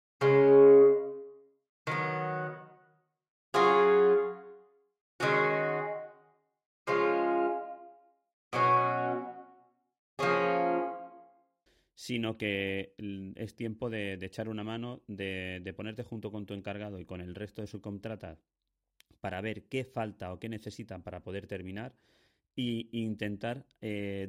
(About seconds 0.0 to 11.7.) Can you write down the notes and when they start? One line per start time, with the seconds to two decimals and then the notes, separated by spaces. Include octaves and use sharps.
0.21 C#3 G#3 C#4
1.87 D#3 F#3 B3
3.54 F#3 C#4 F4 G#4
5.20 D#3 G#3 C#4 F#4
6.87 F3 G#3 C#4 F4
8.53 B2 F#3 C#4 F#4
10.19 F3 A#3 C#4 G#4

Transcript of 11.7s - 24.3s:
sino que es tiempo de, echar una mano, de, de, ponerte junto con tu encargado y con el resto de subcontratas para ver qué falta o qué necesitan para poder terminar e intentar eh,